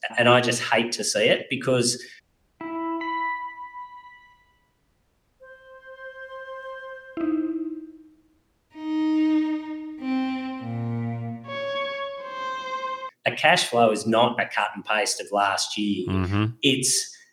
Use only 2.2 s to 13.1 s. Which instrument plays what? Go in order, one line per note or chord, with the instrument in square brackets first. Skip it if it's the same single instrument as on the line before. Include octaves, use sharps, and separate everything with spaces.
[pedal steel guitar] E4
B5
[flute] C5
[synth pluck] D#4 E4
[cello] D#4
C4
A#2
[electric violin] C#5
C5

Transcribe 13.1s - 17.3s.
a cash flow is not a cut and paste of last year. Mm-hmm. It's